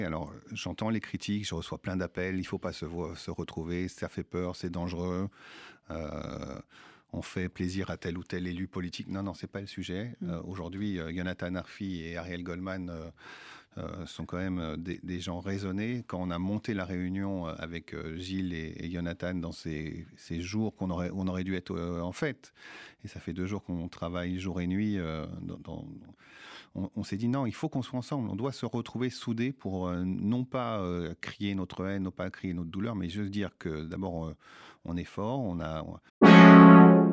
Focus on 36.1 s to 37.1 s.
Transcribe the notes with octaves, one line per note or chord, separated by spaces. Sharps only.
F3 G#3 A3 C#4 F#4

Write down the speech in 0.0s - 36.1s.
Alors, j'entends les critiques, je reçois plein d'appels. Il faut pas se, se retrouver, ça fait peur, c'est dangereux. On fait plaisir à tel ou tel élu politique. Non, non, c'est pas le sujet. Mm. Euh, Aujourd'hui, euh, Jonathan Arfi et Ariel Goldman euh, sont quand même des, des gens raisonnés. Quand on a monté la réunion avec Gilles et, et Jonathan dans ces, ces jours qu'on aurait, on aurait dû être en fête, et ça fait deux jours qu'on travaille jour et nuit, dans- dans- on, on s'est dit non, il faut qu'on soit ensemble. On doit se retrouver soudés pour non pas crier notre haine, non pas crier notre douleur, mais juste dire que d'abord on est fort, on a,